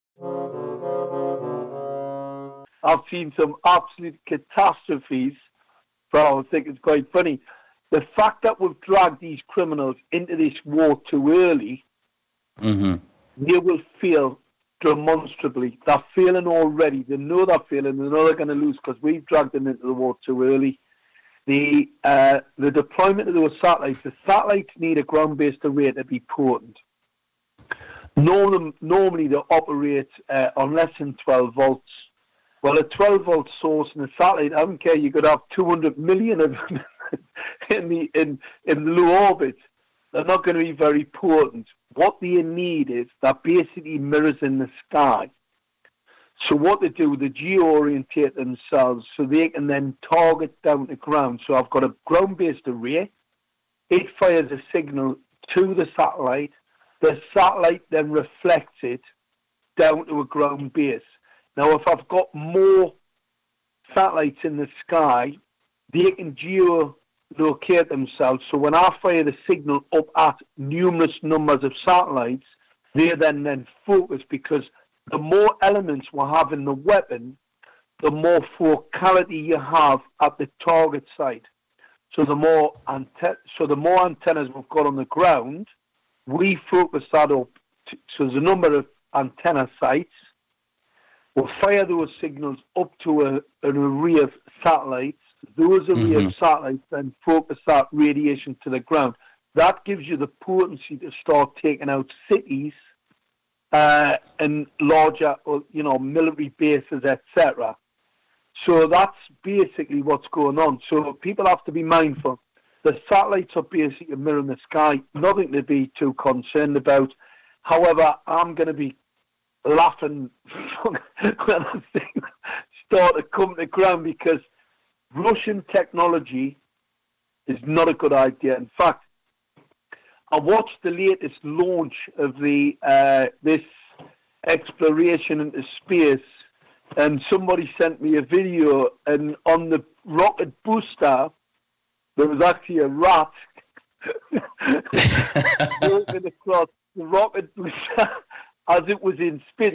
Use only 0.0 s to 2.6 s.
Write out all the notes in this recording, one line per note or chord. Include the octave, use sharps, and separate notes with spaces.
C#3 F3
B2 D3
C#3 F3
C#3 F3
B2 D3
C#3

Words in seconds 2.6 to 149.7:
I've seen some absolute catastrophes. So I think it's quite funny. The fact that we've dragged these criminals into this war too early, mm-hmm. they will feel demonstrably. They're failing already. They know they're failing. They know they're going to lose because we've dragged them into the war too early. The uh, the deployment of those satellites, the satellites need a ground-based array to be potent. Norm, normally they operate uh, on less than 12 volts. Well, a 12 volt source in a satellite, I don't care, you could have 200 million of them in the in in low orbit. They're not going to be very potent. What they need is that basically mirrors in the sky. So what they do, they geo-orientate themselves so they can then target down to ground. So I've got a ground-based array. It fires a signal to the satellite. The satellite then reflects it down to a ground base. Now, if I've got more satellites in the sky, they can geo locate themselves. So when I fire the signal up at numerous numbers of satellites, they then then focus because the more elements we have in the weapon, the more focality you have at the target site. So the more ante- so the more antennas we've got on the ground, we focus that up. To, so there's a number of antenna sites. We'll fire those signals up to a, an array of satellites those are mm-hmm. the satellites then focus that radiation to the ground. That gives you the potency to start taking out cities uh, and larger, you know, military bases, etc. So that's basically what's going on. So people have to be mindful. The satellites are basically a mirror in the sky, nothing to be too concerned about. However, I'm going to be laughing when I think start to come to ground because Russian technology is not a good idea. In fact, I watched the latest launch of the uh, this exploration into space, and somebody sent me a video, and on the rocket booster, there was actually a rat walking across the rocket booster as it was in spin.